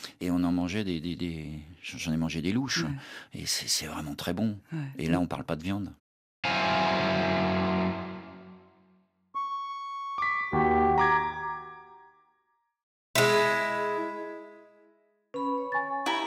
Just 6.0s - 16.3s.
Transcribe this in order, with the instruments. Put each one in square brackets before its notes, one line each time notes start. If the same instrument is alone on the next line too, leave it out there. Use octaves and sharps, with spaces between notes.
[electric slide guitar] F#2 E4 C5 F5 G#5
[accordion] C#6
[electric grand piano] D6 B6
[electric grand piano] D#2 [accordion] F#4 G4
[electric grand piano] A#5 D6 G#6
[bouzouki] G#3 E4
[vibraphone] C#4 B5 C#6 [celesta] B4
[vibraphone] C#5
[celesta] G#5 C#6 A6
[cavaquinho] E4 A#5 [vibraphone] G4 C#6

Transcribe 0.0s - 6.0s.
Et on en mangeait des, des, des- j'en ai mangé des louches. Et c'est vraiment très bon. Ouais. Et là, on parle pas de viande.